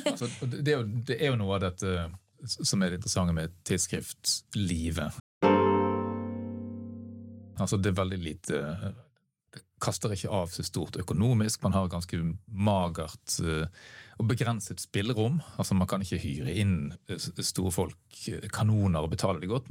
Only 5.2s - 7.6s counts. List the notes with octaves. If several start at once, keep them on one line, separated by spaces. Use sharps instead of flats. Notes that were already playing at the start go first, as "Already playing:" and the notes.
G2 A#3 C4 A4